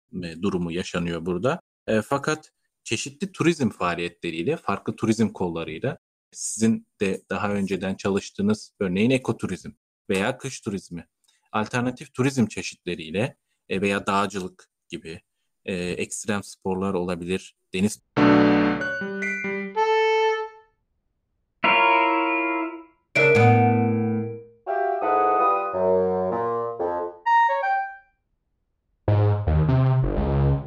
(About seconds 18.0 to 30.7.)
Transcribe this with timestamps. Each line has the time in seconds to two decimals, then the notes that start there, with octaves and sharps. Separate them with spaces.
18.16 B1 B2 D3 A3 B3 D4
18.80 C#5 F#6
19.01 G3
19.22 B6 C7 D7
19.44 G3
19.77 A4
21.64 E4 F4 A#4 C#5
23.15 C#3 D4 A#4 E5 D7
23.35 A2 B3
24.67 F#4 G4 E5 F5 G5
25.01 G#2 E4 A4 B4 F#5 D#6
25.39 G3 F4 B4 D#6
25.73 F#2
26.31 A#2
26.79 F2
27.26 A#5
27.49 C#5
27.63 G5
29.08 G#2
29.47 D#2
29.68 C3
30.03 G1
30.17 C#2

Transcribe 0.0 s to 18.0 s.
e, durumu yaşanıyor burada. E, fakat çeşitli turizm faaliyetleriyle, farklı turizm kollarıyla sizin de daha önceden çalıştığınız örneğin ekoturizm veya kış turizmi, alternatif turizm çeşitleriyle e, veya dağcılık gibi e, ekstrem sporlar olabilir, deniz